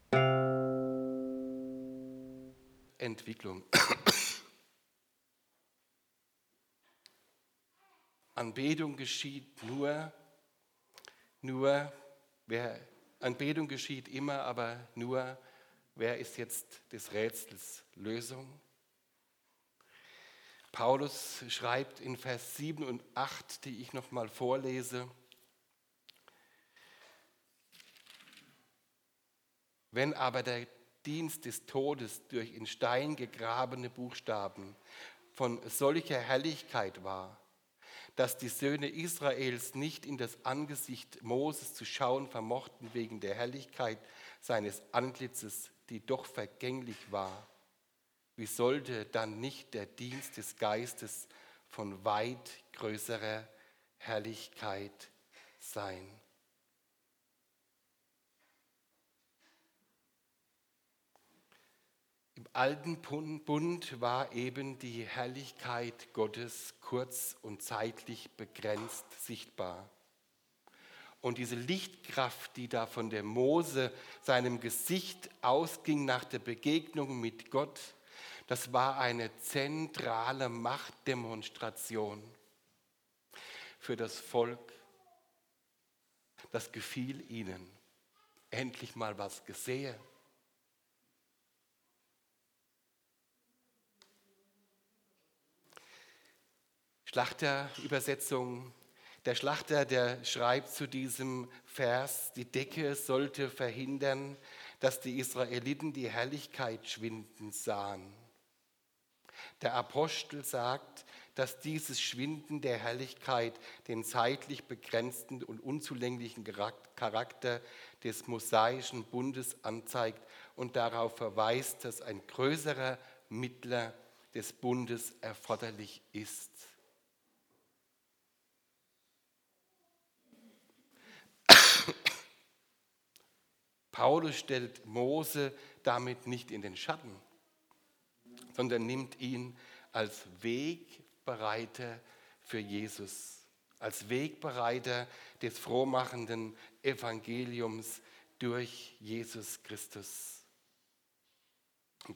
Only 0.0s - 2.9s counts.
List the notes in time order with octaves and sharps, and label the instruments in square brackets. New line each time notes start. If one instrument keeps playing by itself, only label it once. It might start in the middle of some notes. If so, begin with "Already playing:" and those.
[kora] C3 F5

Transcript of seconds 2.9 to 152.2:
Entwicklung. Anbetung geschieht nur, nur, wer, Anbetung geschieht immer, aber nur, wer ist jetzt des Rätsels Lösung? Paulus schreibt in Vers 7 und 8, die ich nochmal vorlese, wenn aber der Dienst des Todes durch in Stein gegrabene Buchstaben von solcher Herrlichkeit war, dass die Söhne Israels nicht in das Angesicht Moses zu schauen vermochten wegen der Herrlichkeit seines Antlitzes, die doch vergänglich war. Wie sollte dann nicht der Dienst des Geistes von weit größerer Herrlichkeit sein? Alten Bund war eben die Herrlichkeit Gottes kurz und zeitlich begrenzt sichtbar. Und diese Lichtkraft, die da von der Mose, seinem Gesicht ausging nach der Begegnung mit Gott, das war eine zentrale Machtdemonstration für das Volk. Das gefiel ihnen. Endlich mal was gesehen. Schlachterübersetzung. Der Schlachter, der schreibt zu diesem Vers, die Decke sollte verhindern, dass die Israeliten die Herrlichkeit schwinden sahen. Der Apostel sagt, dass dieses Schwinden der Herrlichkeit den zeitlich begrenzten und unzulänglichen Charakter des mosaischen Bundes anzeigt und darauf verweist, dass ein größerer Mittler des Bundes erforderlich ist. Paulus stellt Mose damit nicht in den Schatten, sondern nimmt ihn als Wegbereiter für Jesus, als Wegbereiter des frohmachenden Evangeliums durch Jesus Christus. Und